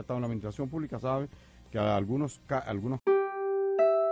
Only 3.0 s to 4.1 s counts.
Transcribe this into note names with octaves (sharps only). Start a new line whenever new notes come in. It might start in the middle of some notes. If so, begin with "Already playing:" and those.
G4
E5